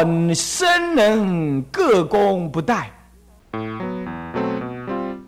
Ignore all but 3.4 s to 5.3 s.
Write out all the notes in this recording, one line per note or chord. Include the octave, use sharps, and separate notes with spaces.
A2
F#3 B3
E2
B2 F#3 A3 C4
B2
G3 C4 F4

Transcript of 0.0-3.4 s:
身能各功不殆，